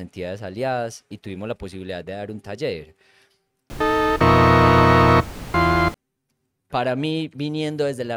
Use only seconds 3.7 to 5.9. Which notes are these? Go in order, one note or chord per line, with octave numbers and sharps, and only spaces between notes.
D#4 A4
F2 B2 D#4 A#4 E5 C#6
E2 F4 C6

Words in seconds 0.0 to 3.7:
entidades aliadas y tuvimos la posibilidad de dar un taller.